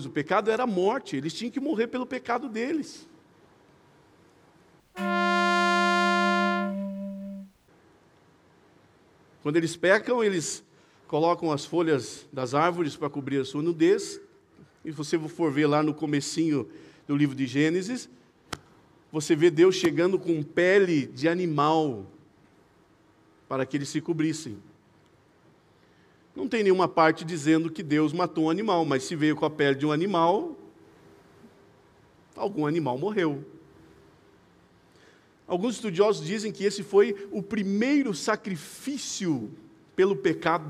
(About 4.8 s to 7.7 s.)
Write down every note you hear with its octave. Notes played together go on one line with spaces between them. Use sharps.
G3 F4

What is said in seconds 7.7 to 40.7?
Quando eles pecam, eles colocam as folhas das árvores para cobrir a sua nudez. E você for ver lá no comecinho do livro de Gênesis, você vê Deus chegando com pele de animal para que eles se cobrissem. Não tem nenhuma parte dizendo que Deus matou um animal, mas se veio com a pele de um animal, algum animal morreu. Alguns estudiosos dizem que esse foi o primeiro sacrifício pelo pecado